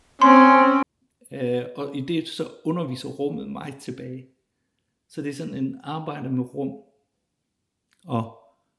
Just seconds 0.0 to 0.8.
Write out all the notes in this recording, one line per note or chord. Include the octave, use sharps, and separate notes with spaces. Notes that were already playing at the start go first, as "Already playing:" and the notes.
C4 C#4 C6